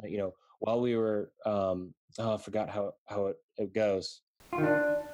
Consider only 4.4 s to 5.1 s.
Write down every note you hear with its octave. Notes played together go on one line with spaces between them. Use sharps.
F4
D#3
D4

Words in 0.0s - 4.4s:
Uh, you know, while we were um, oh, I forgot how how it, it goes.